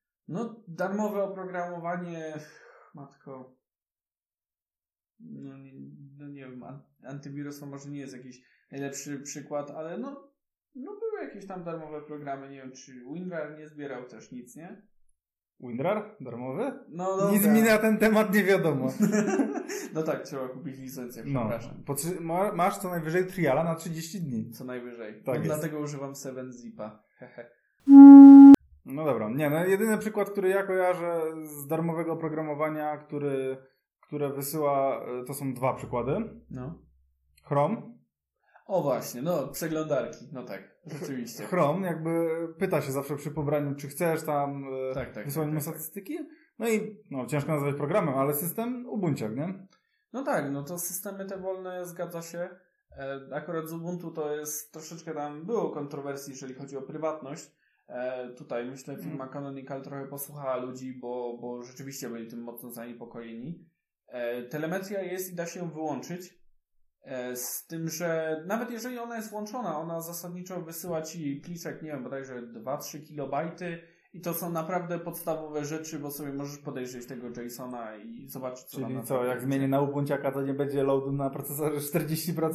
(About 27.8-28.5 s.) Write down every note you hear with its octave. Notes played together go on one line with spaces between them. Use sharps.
C#4